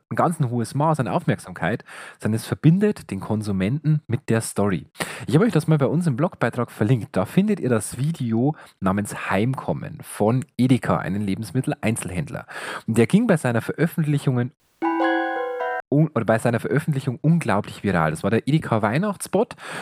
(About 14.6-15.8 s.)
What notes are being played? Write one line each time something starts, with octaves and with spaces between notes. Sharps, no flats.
E4 G5 G#5 B5
C5 F#5 G5 C6 F#6 G#6
B4
E5 F#5 B5 G6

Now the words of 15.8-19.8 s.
oder bei seiner Veröffentlichung unglaublich viral. Das war der Edeka Weihnachtsspot.